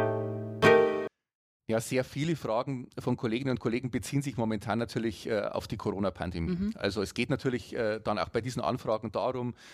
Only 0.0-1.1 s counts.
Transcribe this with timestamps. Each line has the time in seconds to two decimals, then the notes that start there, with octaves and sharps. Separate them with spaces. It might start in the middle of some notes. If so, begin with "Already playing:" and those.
Already playing: A2 A3 D#4 G4
0.62 A3 D#4 G4 A#4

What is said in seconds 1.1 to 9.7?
Ja, sehr viele Fragen von Kolleginnen und Kollegen beziehen sich momentan natürlich äh, auf die Corona-Pandemie. Mhm. Also es geht natürlich äh, dann auch bei diesen Anfragen darum,